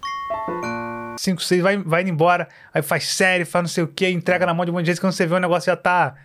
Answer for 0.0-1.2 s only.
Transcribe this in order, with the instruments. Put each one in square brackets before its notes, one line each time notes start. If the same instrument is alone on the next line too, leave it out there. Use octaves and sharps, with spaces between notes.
[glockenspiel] C#6 A#6 C7
[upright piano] E5 A5
F3 B4 A5
[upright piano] A#2 [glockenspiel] A5 F#6 D7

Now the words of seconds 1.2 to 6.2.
5, 6, vai, vai indo embora. Aí faz série, faz não sei o que, entrega na mão de um monte de gente. Quando você vê o negócio já tá.